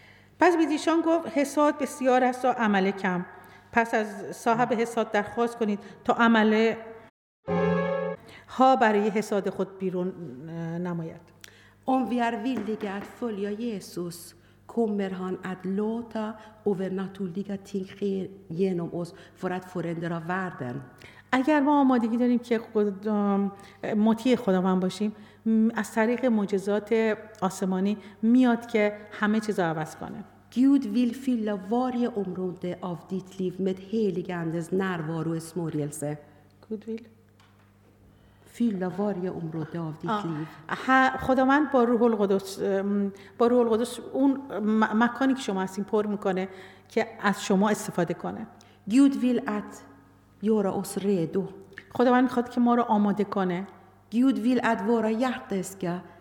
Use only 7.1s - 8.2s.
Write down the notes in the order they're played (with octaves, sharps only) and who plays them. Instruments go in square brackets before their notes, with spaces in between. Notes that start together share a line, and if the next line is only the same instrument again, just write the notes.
[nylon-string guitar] F3 G5 [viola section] G#4 A4 C#5